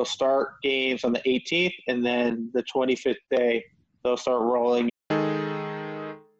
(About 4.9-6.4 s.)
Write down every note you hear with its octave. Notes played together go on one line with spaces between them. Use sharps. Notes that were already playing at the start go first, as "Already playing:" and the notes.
D#3 G#3 D#4 G#4 A4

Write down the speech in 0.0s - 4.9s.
start games on the 18th, and then the 25th day, they'll start rolling